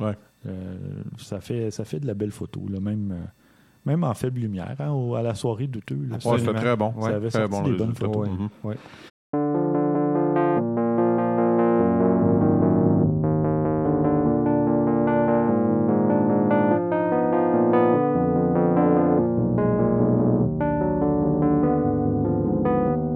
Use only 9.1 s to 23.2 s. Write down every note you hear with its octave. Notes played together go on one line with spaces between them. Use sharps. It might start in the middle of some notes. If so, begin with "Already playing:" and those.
D3
F3
D3
D3
F3
F3
A#2
A#2
F3
F3
A#2
A#2
F#2
F#2
G#1
D#3
F#2
G#1
D#2
D#2
D#2
D#2
D3
D3
A#2
D4
A#2
A#2
D4
A#2
G#2
D#3
G#2
D4
G#2
D4
F3
D#4
B3
F3
A#2
B3
D3
F2
F2
F2
D3
F3
A#2
B1
G#3
A#2
B1
B1
D#2
D4
F#3
D3
D#2
D3
B3
G#1
G#1
F3
G#2
B3
D#2